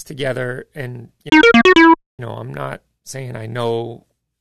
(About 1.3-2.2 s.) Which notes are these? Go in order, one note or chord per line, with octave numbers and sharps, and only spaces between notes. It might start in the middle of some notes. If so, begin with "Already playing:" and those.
D#4
A#4
A#3
F#4
E4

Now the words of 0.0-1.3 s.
together, and you